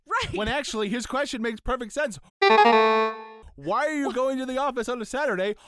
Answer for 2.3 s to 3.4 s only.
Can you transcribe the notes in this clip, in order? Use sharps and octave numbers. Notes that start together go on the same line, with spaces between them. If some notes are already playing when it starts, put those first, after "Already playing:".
G4
A3
G#4
A#3
A3